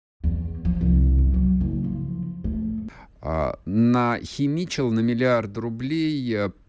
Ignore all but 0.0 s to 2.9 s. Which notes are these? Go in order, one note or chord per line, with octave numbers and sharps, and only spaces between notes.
E2
F3
C2
F#2
F#3
F#1
F3
A3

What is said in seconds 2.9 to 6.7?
э, нахимичил на миллиард рублей э,